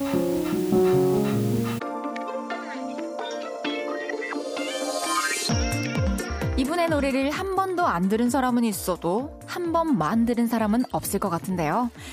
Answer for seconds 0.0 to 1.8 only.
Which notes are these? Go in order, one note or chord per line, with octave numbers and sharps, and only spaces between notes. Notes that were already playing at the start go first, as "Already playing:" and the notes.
Already playing: C#4
F3
D#4
F#3
F#3
C#3
G#3
A#2
A#3